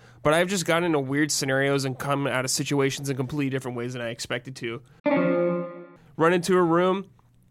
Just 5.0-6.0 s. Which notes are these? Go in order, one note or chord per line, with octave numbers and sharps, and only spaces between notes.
D4
C#4
F3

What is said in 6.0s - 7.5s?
Run into a room,